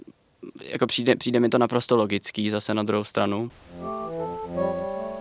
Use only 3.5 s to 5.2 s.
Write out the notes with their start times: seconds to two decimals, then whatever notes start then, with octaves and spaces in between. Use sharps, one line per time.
3.62 F2
3.81 A3 G4
4.00 E3
4.18 F2 A4
4.38 F2
4.56 G3 C#5
4.76 G3
4.94 A3